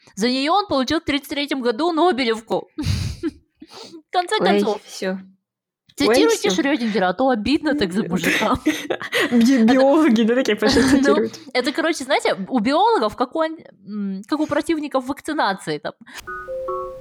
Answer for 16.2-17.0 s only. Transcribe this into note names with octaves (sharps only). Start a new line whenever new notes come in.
F#4 D#6 F#6
C5
F#4 C#6 E6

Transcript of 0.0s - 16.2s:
За нее он получил в 1933 году Нобелевку. В конце концов. все. Цитируйте Шрёдингера, а то обидно так за мужика. Биологи, да, такие пошли ну, цитируют. Это, короче, знаете, у биологов, как у, противников вакцинации, там,